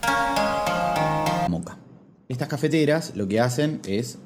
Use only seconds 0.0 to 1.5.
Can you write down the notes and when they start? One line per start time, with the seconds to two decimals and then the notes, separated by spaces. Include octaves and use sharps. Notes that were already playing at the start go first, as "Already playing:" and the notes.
0.03 A#3 C#4
0.36 G#3
0.66 F3
0.96 D#3
1.26 F3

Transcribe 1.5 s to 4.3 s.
Moca. Estas cafeteras lo que hacen es